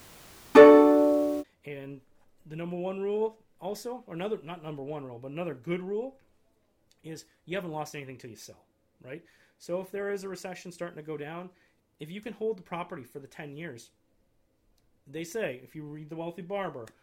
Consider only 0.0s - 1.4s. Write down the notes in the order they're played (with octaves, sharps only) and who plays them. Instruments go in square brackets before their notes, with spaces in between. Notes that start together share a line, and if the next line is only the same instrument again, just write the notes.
[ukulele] D4 F#4 A4 D5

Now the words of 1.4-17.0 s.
And the number one rule also, or another not number one rule, but another good rule is you haven't lost anything till you sell, right? So if there is a recession starting to go down, if you can hold the property for the 10 years, they say, if you read The Wealthy Barber,